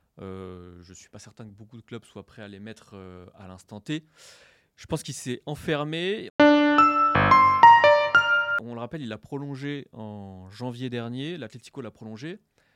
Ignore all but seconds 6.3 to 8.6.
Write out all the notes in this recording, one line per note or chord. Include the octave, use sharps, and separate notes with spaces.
D4
E6
G1
C6
A#5
D5
F6